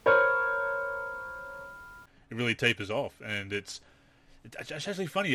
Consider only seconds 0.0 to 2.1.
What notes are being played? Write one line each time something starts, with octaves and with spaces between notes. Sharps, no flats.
A#4 C5 C#5 B5 F6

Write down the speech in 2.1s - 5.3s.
it really tapers off, and it's it's actually funny.